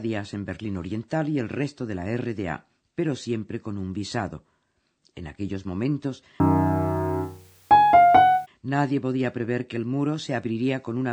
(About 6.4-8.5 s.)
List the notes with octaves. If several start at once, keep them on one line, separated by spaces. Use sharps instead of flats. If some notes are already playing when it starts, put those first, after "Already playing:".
Already playing: F#2 D#3
G#5
F5
F#5